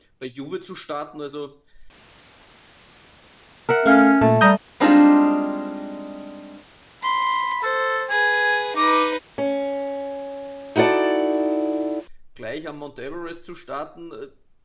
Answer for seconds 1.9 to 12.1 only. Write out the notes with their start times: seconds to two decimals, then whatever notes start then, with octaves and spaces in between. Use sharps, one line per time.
3.69 A#4 E5 F#5
3.86 A3 C#4 F5
4.21 A#2 A3
4.41 G3 A#5 D#6 G6
4.80 G3 G#3 C4 D4 D#4 F4
7.03 B5 C6
7.63 A4 C5
8.10 G#4 B4 G#5
8.76 D#4 B4 D6
9.38 C#4
10.76 D#4 E4 F#4 A4 D5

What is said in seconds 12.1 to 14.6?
gleich am Mount Everest zu starten, äh,